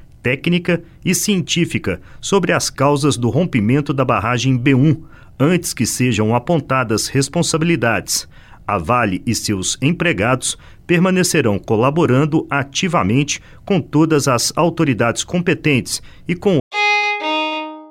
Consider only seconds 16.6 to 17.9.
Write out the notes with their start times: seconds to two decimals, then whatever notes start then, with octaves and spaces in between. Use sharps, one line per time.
16.72 G#4
17.21 D#4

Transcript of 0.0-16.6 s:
técnica e científica sobre as causas do rompimento da barragem B1, antes que sejam apontadas responsabilidades a Vale e seus empregados permanecerão colaborando ativamente com todas as autoridades competentes e com